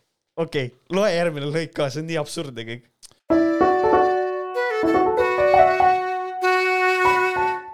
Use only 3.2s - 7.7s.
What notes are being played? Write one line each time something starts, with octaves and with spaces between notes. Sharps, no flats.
E4 D5
F#4
A4
F#4
B4
A4
E4 A4
F#4
A4
F#4 B4
D5
F#5
E5
F#5
F#4
B5
A5